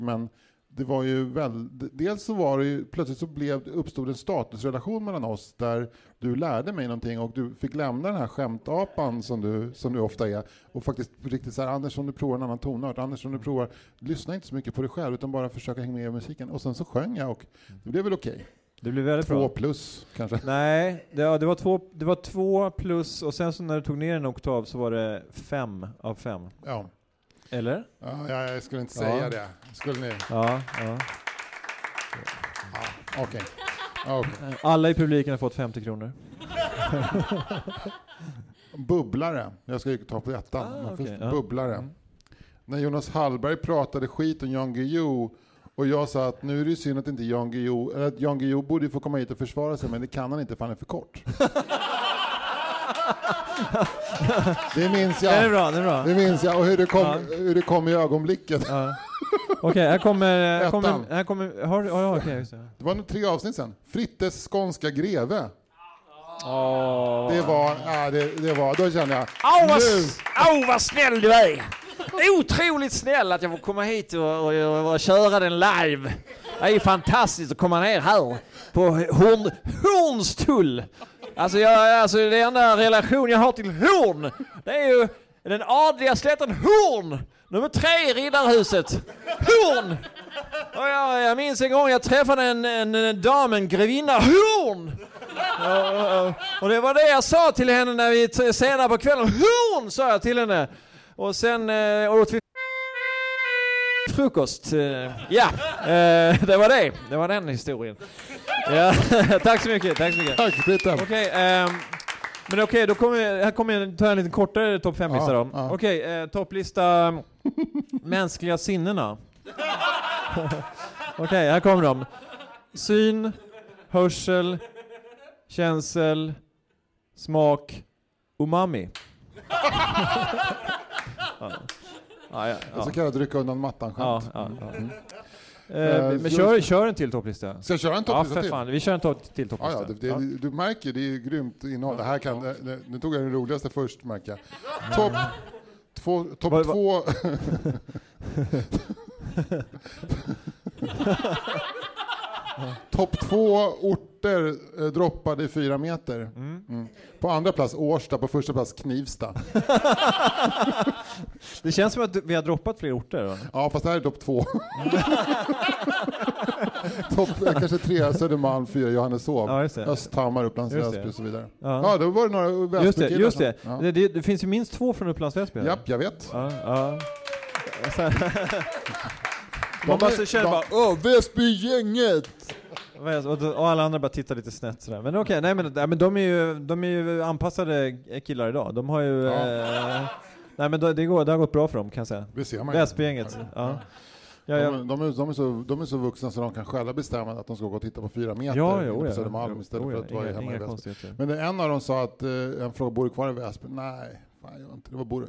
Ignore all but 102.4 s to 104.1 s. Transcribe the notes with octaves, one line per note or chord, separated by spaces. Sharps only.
C5
B4
C5
C5
B4